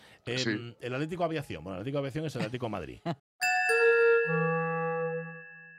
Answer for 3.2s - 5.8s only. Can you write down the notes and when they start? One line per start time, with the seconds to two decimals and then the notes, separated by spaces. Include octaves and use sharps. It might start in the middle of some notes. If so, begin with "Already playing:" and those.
3.42 F#5 G#6 A6 E7
3.69 A#4 G#6
4.27 E3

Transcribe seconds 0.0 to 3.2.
Eh, Sí. El Atlético Aviación, bueno, el Atlético Aviación es el Atlético Madrid.